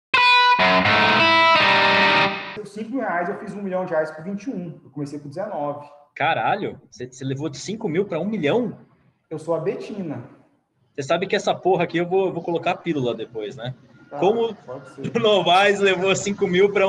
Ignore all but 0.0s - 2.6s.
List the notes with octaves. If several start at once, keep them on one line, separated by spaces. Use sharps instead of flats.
B4 C5
F#2
G#2 A3
E4
G3 D#4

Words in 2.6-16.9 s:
com 5 mil reais, eu fiz um milhão de reais com 21. Eu comecei com 19. Caralho, você, você levou de 5 mil para um milhão? Eu sou a Betina. Você sabe que essa porra aqui eu vou, eu vou colocar a pílula depois, né? Tá, Como o Novaes levou 5 mil para